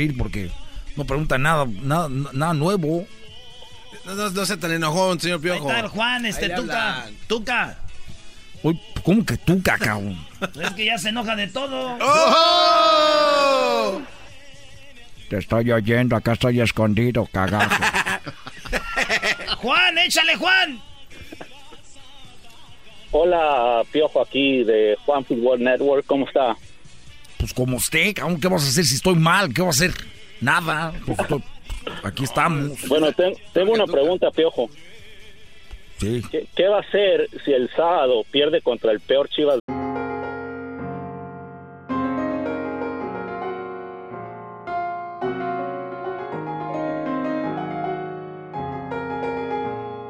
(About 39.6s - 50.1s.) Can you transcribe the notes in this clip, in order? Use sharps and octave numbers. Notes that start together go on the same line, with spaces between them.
F2 C3 F3 G#4
G#4
A#4
G#4
A#4
F#2 C#3 F3 A#3
F2 C3 F3 G#3 C4 C5
C#4 C#5
D#4 D#5
C#4 C#5
A#4
G#4
A#4
A#2 F#3 A#3 G#4
A#4
F4 F5
F#4 F#5
A#2 F3 G#3
F4 F5
C3 F#3 A#3 F#4 F#5
F4 F5
C#4 C#5
F4 F5
F#4 F#5
G#4 G#5
G#2 D#3 A#3 A#4 A#5
G#4 G#5
F4 F5
C#5
D#4 D#5
C#4 C#5
C4 C5
D#4 D#5
G#2 D#3 F#3 A#3 G#5
F#5
F5
F#4 F#5
F2 C#3 F3 G#4 G#5
G#4 G#5
A#4 A#5
G#4 G#5
A#4 A#5
G#4 G#5
G#4 G#5
A#2 G#3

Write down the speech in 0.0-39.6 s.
ir porque no pregunta nada, nada, nada nuevo. No, no, no sea tan enojón, señor Piojo. Ahí está el Juan, este Tuca. Tuca. Uy, ¿Cómo que tú, cabrón? Es que ya se enoja de todo. ¡Oh! Te estoy oyendo, acá estoy escondido, cagazo. Juan, échale, Juan. Hola, Piojo, aquí de Juan Football Network. ¿Cómo está? Pues como usted, cabrón, ¿qué vas a hacer si estoy mal? ¿Qué vas a hacer? Nada. Pues, aquí estamos. Bueno, ten- tengo una pregunta, Piojo. Sí, ¿Qué, qué va a hacer si el sábado pierde contra el peor Chivas